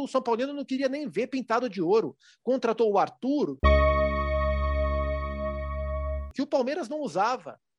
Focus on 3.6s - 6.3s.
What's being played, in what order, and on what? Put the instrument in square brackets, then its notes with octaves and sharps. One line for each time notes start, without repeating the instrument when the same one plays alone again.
[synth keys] C#2 D#5 C#6 A#6 C#7